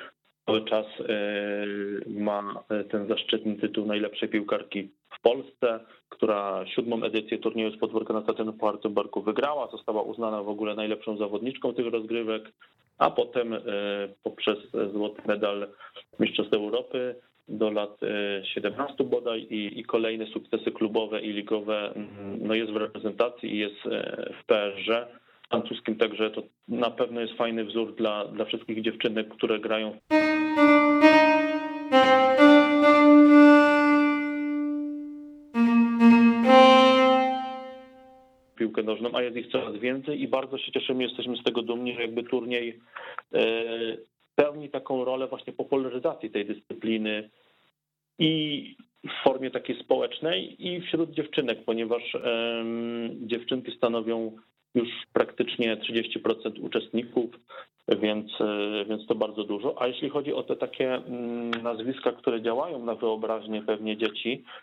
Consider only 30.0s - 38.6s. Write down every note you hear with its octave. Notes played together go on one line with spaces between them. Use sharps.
D#4
D4
D#4
C4
D4
D4
D4
A#3
A#3
C4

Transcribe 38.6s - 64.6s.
piłkę nożną, a jest ich coraz więcej i bardzo się cieszymy, jesteśmy z tego dumni, że jakby turniej pełni taką rolę właśnie popularyzacji tej dyscypliny i w formie takiej społecznej i wśród dziewczynek, ponieważ dziewczynki stanowią już praktycznie 30% uczestników, więc, e, więc to bardzo dużo. A jeśli chodzi o te takie mm, nazwiska, które działają na wyobraźnię pewnie dzieci,